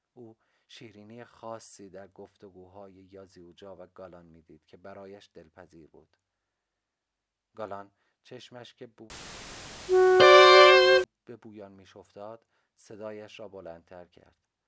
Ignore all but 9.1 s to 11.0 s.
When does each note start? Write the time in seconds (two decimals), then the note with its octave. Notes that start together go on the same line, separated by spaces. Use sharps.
9.89 F#4
10.20 C5 D5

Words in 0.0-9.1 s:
او شیرینی خاصی در گفتگوهای یازی اوجا و گالان می‌دید که برایش دلپذیر بود. گالان چشمش که